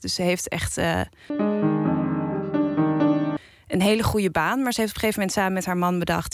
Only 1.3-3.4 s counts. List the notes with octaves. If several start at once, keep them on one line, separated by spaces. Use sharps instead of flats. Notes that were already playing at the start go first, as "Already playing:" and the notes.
Already playing: D4
G#3
D#3
F2
D#3
G3
D4
D#3
D4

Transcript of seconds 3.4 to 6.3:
een hele goede baan. Maar ze heeft op een gegeven moment samen met haar man bedacht...